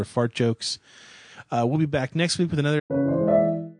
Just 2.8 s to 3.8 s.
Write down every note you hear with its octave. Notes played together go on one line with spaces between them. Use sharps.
C#3 B4 C#5
E3 C5 D5
G#3
E3 D5 E5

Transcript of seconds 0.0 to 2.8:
fart jokes. Uh, we'll be back next week with another